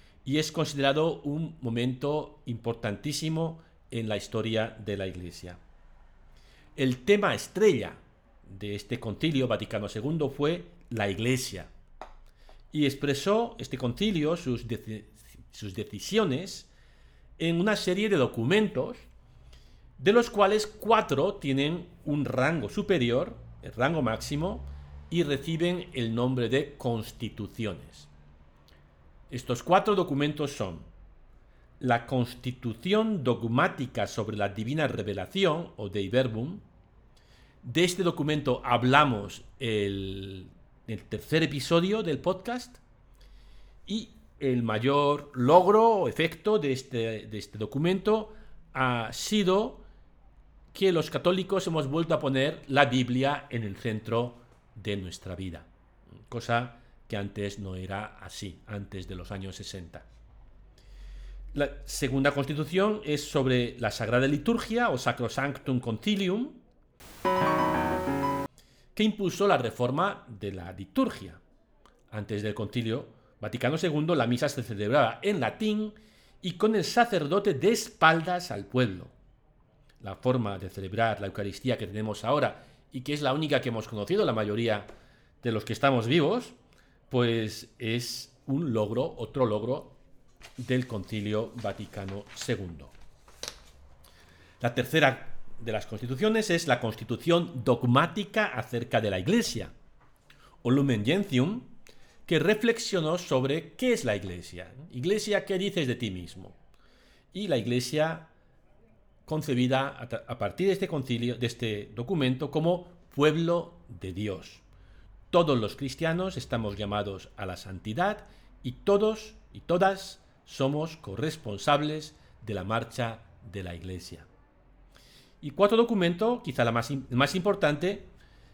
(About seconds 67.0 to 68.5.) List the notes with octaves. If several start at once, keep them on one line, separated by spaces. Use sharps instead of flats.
F#3 B5
D#3 B5
C#6
E2 B5
E2
F#3
C#3
B5